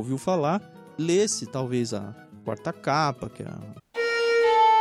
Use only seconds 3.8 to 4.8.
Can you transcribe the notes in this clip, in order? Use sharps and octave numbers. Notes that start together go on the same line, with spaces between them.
A#4
A4